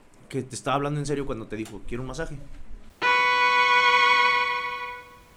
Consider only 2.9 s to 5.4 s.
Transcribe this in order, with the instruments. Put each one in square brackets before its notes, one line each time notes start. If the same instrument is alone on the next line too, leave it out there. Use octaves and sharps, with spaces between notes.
[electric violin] B4 C#6